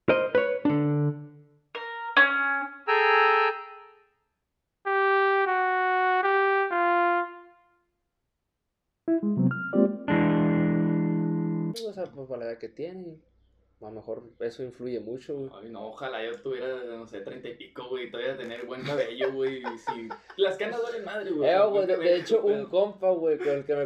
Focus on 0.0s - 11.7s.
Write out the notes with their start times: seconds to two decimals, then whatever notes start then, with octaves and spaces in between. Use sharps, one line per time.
0.09 A#4 C5 D#5
0.35 B4 C#5
0.65 D3 D4
1.75 A#4
2.17 C#4
2.88 G#4 A4 G5 G#5 A#5 E6
4.87 G4
5.46 F#4
6.23 G4
6.71 F4
9.08 E4
9.23 G#3
9.37 C3 F#3 B3 C4
9.51 F6
9.73 G#3 A#3 C4 F4 G4 D5
10.08 E3 G#3 D4